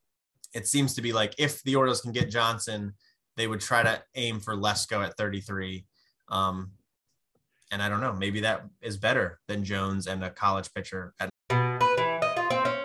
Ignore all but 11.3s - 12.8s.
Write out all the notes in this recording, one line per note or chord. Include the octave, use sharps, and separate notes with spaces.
B2
B4
E3
D#5
F4
C4
C#4